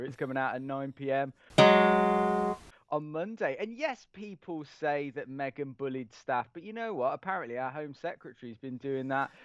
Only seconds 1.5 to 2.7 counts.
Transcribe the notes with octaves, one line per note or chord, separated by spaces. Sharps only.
F#3 G#3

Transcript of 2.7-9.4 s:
on Monday. And yes, people say that Meghan bullied staff, but you know what? Apparently, our Home Secretary's been doing that